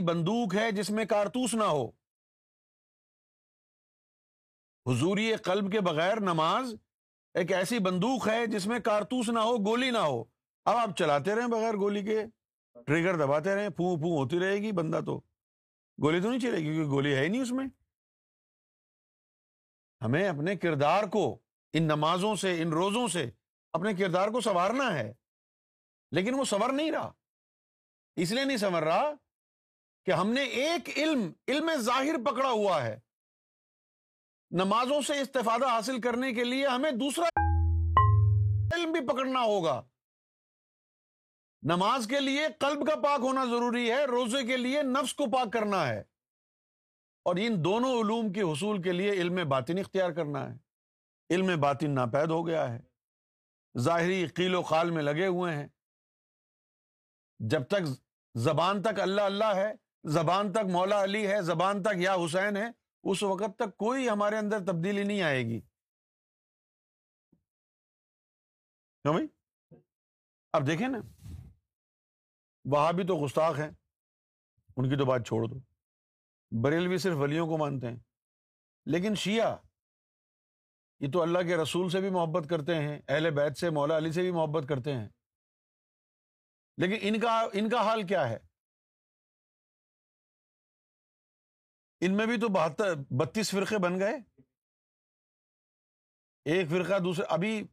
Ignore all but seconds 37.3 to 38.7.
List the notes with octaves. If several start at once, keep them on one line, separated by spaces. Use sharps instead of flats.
E2
G#2